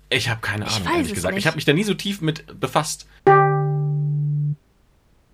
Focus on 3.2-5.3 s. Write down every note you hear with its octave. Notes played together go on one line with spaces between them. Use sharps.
D3 G4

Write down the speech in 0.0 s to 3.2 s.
Ich habe keine Ich Ahnung, weiß ehrlich es gesagt. nicht. Ich habe mich da nie so tief mit befasst.